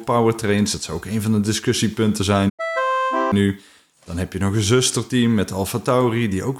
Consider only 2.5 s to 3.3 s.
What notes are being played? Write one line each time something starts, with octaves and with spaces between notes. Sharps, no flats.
E5
C5
C4 E4 G4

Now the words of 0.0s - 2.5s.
Powertrains. Dat zou ook een van de discussiepunten zijn